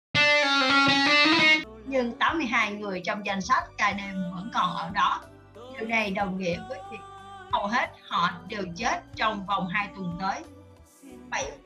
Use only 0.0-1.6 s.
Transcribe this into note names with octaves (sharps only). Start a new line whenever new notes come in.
D4
C#4
C4
C#4
C#4
D4
D#4
E4
D#4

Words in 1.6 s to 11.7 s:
nhưng 82 người trong danh sách ca đêm vẫn còn ở đó. Điều này đồng nghĩa với việc hầu hết họ đều chết trong vòng 2 tuần tới. Vậy